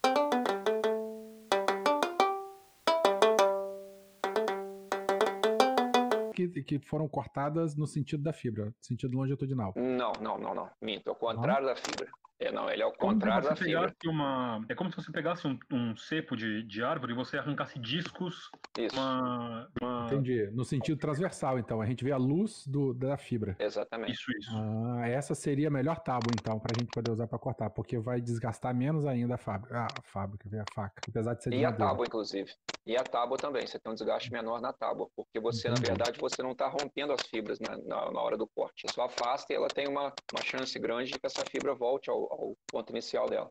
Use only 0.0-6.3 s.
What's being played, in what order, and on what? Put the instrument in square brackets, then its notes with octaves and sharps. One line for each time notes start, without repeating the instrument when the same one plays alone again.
[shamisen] C4
D4
B3
F3
G3
A3
A3
G3
G3
D4
F4
G4
E4
G3
A3
G3
G3
A3
G3
G3
G3
A3
G3
A3
C4
B3
B3
A3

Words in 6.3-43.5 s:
que, que foram cortadas no sentido da fibra, sentido longitudinal. Não, não, não, não. Minto, é o contrário da fibra. É, não, ele é o se contrário da fibra. uma. É como se você pegasse um, um cepo de, de árvore e você arrancasse discos, Isso, uma. uma... Entendi. No sentido transversal, então. A gente vê a luz do, da fibra. exatamente. Isso, isso. Ah, essa seria a melhor tábua, então, pra gente poder usar pra cortar, porque vai desgastar menos ainda a fábrica. A fábrica, vê a faca. Apesar de ser de E a tábua, inclusive. E a tábua também, você tem um desgaste menor na tábua, porque você, Entendi. na verdade, você não está rompendo as fibras na, na, na hora do corte. Você só afasta e ela tem uma, uma chance grande de que essa fibra volte ao, ao ponto inicial dela.